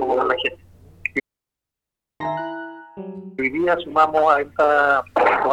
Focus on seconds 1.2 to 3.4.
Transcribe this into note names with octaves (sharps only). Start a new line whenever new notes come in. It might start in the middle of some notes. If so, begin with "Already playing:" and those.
D#3 E5 G#5 A#5 C6 A#6
E4 F#6
F#3 G3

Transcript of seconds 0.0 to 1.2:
como con la gente. Y